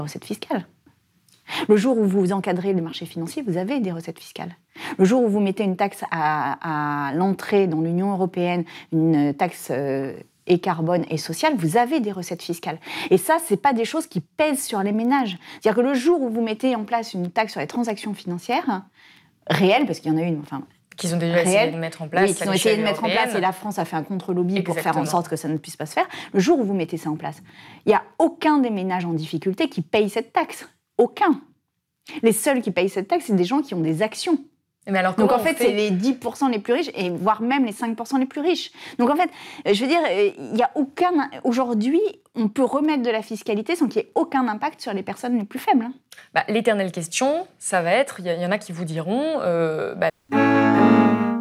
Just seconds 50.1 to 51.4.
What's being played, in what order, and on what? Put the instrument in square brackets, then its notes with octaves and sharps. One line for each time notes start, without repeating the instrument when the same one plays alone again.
[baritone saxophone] A2 [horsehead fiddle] A3 C#5 [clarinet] C#4
[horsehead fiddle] G#3 A#3